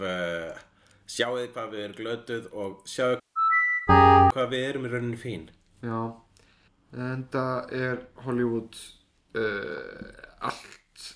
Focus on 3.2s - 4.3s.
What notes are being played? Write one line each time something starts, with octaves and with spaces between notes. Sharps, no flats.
E6
B6
F#2 G4 G#4 A#5